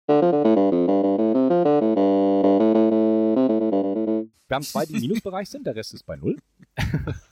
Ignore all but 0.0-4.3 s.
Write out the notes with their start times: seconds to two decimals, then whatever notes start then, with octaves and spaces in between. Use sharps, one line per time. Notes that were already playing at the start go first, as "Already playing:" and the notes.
0.09 D3
0.22 F3
0.32 D3
0.44 A2
0.56 G2
0.72 F2
0.88 G2
1.03 G2
1.18 A2
1.34 C3
1.50 F3
1.65 D3
1.80 A2
1.96 G2
2.43 G2
2.59 A2
2.74 A2
2.91 A2
3.36 C3
3.49 A2
3.60 A2
3.72 G2
3.83 G2
3.95 A2
4.07 A2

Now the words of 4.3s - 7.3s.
Wir haben zwei, die im Minusbereich sind, der Rest ist bei Null.